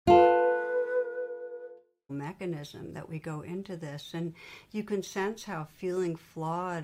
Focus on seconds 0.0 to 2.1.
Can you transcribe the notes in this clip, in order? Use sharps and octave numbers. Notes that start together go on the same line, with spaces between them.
F4 A4 B4